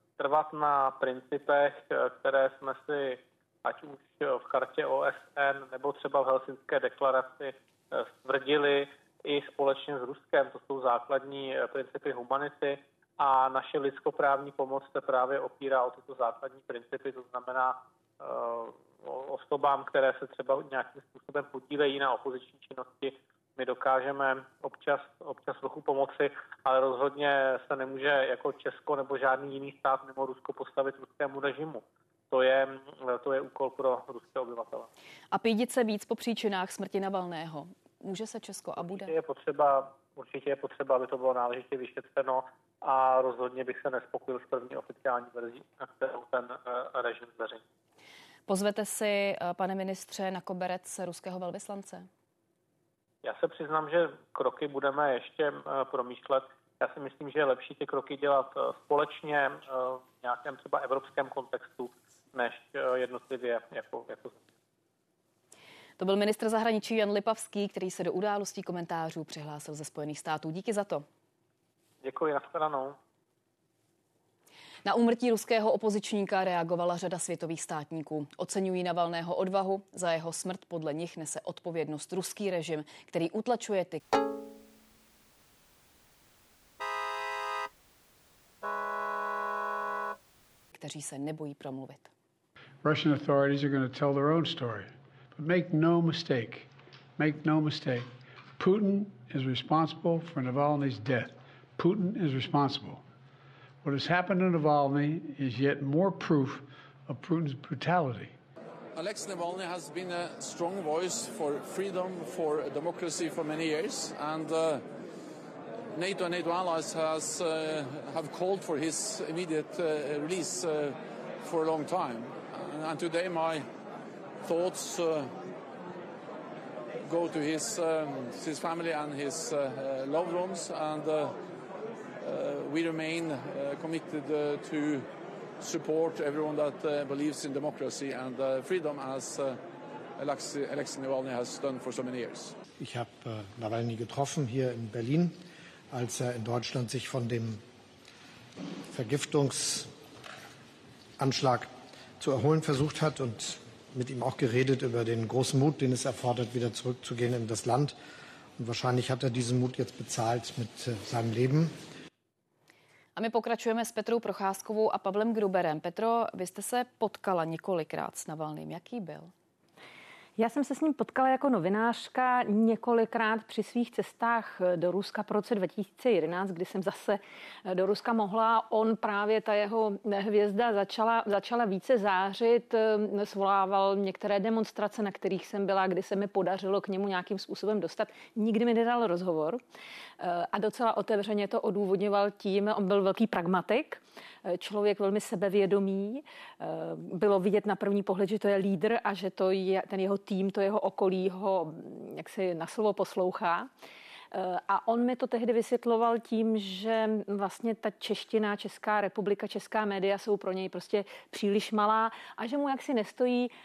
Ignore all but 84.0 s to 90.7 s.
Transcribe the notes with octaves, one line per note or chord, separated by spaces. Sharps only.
A3 C#4 G#4
G#4 C5 E5 A#5 B5 D#6
G#3 B4 C#5 E5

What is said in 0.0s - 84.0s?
trvat na principech, eh, které jsme si ať už v kartě OSN nebo třeba v Helsinské deklaraci stvrdili i společně s Ruskem. To jsou základní eh, principy humanity a naše lidskoprávní pomoc se právě opírá o tyto základní principy, to znamená uh, osobám, které se třeba nějakým způsobem podílejí na opoziční činnosti, my dokážeme občas, občas trochu pomoci, ale rozhodně se nemůže jako Česko nebo žádný jiný stát mimo Rusko postavit ruskému režimu. To je, to je úkol pro ruské obyvatele. A pídit se víc po příčinách smrti Navalného. Může se Česko a bude? Je potřeba, určitě je potřeba, aby to bylo náležitě vyšetřeno a rozhodně bych se nespokojil s první oficiální verzí, kterou ten uh, režim zveřejní. Pozvete si, uh, pane ministře, na koberec ruského velvyslance? Já se přiznám, že kroky budeme ještě uh, promýšlet. Já si myslím, že je lepší ty kroky dělat společně v nějakém třeba evropském kontextu, než jednotlivě jako, jako to byl ministr zahraničí Jan Lipavský, který se do událostí komentářů přihlásil ze Spojených států. Díky za to. Děkuji, nashledanou. Na úmrtí ruského opozičníka reagovala řada světových státníků. Oceňují Navalného odvahu, za jeho smrt podle nich nese odpovědnost ruský režim, který utlačuje ty,